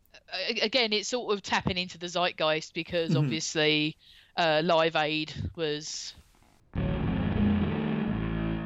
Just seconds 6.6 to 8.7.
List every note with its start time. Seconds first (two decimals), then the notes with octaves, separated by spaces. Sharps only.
6.75 D1 A1 F3 F#3
7.01 D#1 G#1 F2 G#2
7.35 F2 A#2 G#3 A#3
7.61 D#3 G3 A3
8.08 A1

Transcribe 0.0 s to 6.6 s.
Again, it's sort of tapping into the zeitgeist because obviously uh, Live Aid was